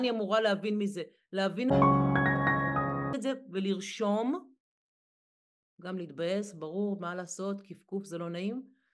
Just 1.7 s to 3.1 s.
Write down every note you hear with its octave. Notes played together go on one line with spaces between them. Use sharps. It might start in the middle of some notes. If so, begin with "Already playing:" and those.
Already playing: C#2 C#3 F#3 C#4
C#6
G#6
A#6
A#6
D#6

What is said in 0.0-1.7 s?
אני אמורה להבין מזה. להבין